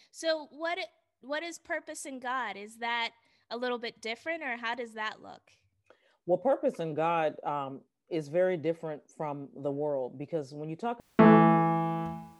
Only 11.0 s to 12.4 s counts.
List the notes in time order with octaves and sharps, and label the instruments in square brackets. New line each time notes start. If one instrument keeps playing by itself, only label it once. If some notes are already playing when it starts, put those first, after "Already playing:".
[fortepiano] E3 [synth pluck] A3